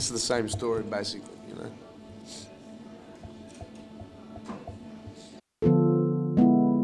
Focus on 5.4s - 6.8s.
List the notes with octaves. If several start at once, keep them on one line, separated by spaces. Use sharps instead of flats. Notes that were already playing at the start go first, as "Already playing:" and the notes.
D3 F3 B3 F4 A4
G#3 B3 E4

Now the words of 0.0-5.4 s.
is the same story, basically, you know.